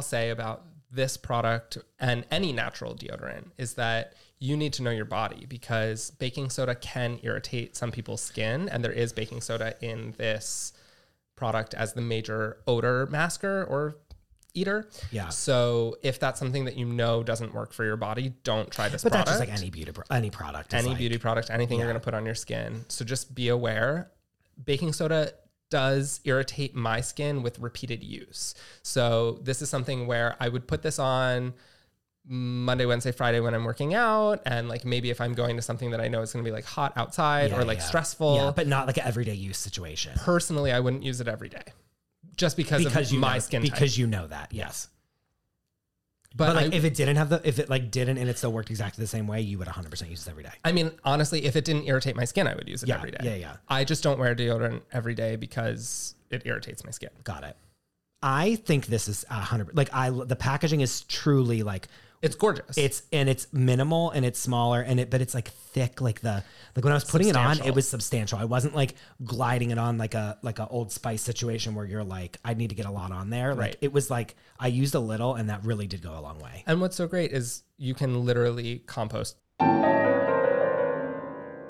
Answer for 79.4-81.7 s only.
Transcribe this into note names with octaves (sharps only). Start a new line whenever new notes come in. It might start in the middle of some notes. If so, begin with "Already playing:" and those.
A2 F#3 A#3 C#4 G5 A5
C#5 D#5
B4 C#5
A#4 C5
B4 C#5
C5 D5
B4 C#5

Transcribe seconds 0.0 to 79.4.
say about this product and any natural deodorant is that you need to know your body because baking soda can irritate some people's skin and there is baking soda in this product as the major odor masker or eater. Yeah. So if that's something that you know doesn't work for your body, don't try this But product. that's just like any beauty, pro- any product. any like- beauty product, anything you're going to put on your skin. So just be aware. Baking soda does irritate my skin with repeated use. So this is something where I would put this on Monday, Wednesday, Friday when I'm working out, and like maybe if I'm going to something that I know is going to be like hot outside Yeah, or like yeah. stressful. Yeah, but not like an everyday use situation. personally, I wouldn't use it every day, just because, Because of you my know, skin type. because you know that. Yes. But, But like I, if it didn't have the if it like didn't and it still worked exactly the same way, you would 100% use this every day. I mean, honestly, if it didn't irritate my skin, I would use it Yeah, every day. yeah, yeah. I just don't wear deodorant every day because it irritates my skin. Got it. I think this is a hundred. Like I, the packaging is truly like It's gorgeous. it's and it's minimal and it's smaller and it, but it's like thick. Like the like when I was putting it on, it was substantial. I wasn't like gliding it on like a like a Old Spice situation where you're like I need to get a lot on there. Like Right. it was like I used a little and that really did go a long way. And what's so great is you can literally compost